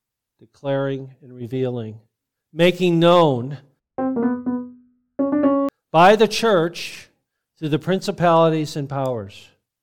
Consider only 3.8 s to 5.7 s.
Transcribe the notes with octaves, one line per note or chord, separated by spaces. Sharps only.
C4
A#3
B3
B3
C#4
D4
C#4